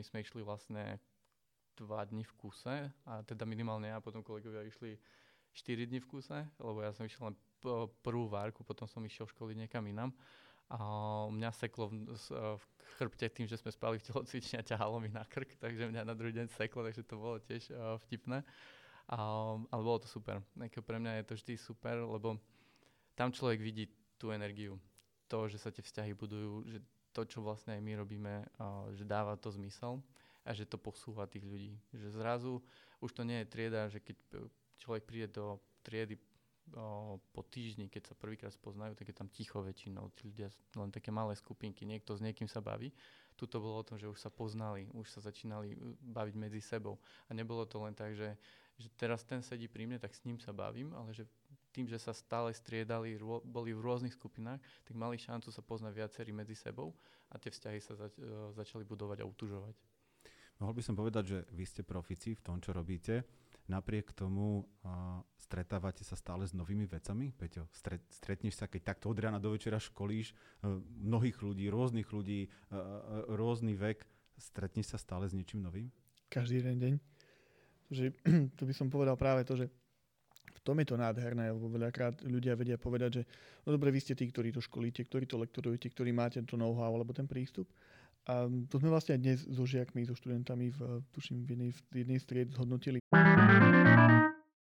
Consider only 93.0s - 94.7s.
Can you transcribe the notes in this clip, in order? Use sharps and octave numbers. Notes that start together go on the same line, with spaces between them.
E3 G3
G3
A2 F#3 G#3
G3 A3
F3 C4 D4
C4 D4
A#2 C#4 D#4
D4 E4
D#4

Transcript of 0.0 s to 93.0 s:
sme išli vlastne dva dni v kuse a teda minimálne ja potom kolegovia išli 4 dni v kuse, lebo ja som išiel len prvú várku, potom som išiel školiť niekam inám. A mňa seklo v, v chrbte tým, že sme spali v telocvični a ťahalo mi na krk, takže mňa na druhý deň seklo, takže to bolo tiež uh, vtipné. A, ale bolo to super. Neko pre mňa je to vždy super, lebo tam človek vidí tú energiu. To, že sa tie vzťahy budujú, že to, čo vlastne aj my robíme, uh, že dáva to zmysel. a že to posúva tých ľudí. Že zrazu už to nie je trieda, že keď človek príde do triedy po týždni, keď sa prvýkrát spoznajú, tak je tam ticho väčšinou. Tí ľudia len také malé skupinky, niekto s niekým sa baví. Tuto bolo o tom, že už sa poznali, už sa začínali uh, baviť medzi sebou. A nebolo to len tak, že, že teraz ten sedí pri mne, tak s ním sa bavím, ale že tým, že sa stále striedali, rô, boli v rôznych skupinách, tak mali šancu sa poznať viacerí medzi sebou a tie vzťahy sa zač- uh, začali budovať a utužovať. Mohol by som povedať, že vy ste profici v tom, čo robíte. Napriek tomu uh, stretávate sa stále s novými vecami. Peťo, stret, stretneš sa, keď takto od rána do večera školíš uh, mnohých ľudí, rôznych ľudí, uh, rôzny vek. Stretneš sa stále s niečím novým? Každý jeden deň. Že, to by som povedal práve to, že v tom je to nádherné, lebo veľakrát ľudia vedia povedať, že no dobre, vy ste tí, ktorí to školíte, ktorí to lektorujete, ktorí máte to know-how alebo ten prístup. A to sme vlastne aj dnes so žiakmi, so študentami v, tuším, v jednej, jednej stried zhodnotili